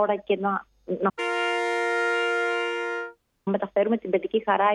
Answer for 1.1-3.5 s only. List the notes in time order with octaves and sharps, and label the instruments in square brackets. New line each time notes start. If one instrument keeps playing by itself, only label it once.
[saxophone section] F4 A#4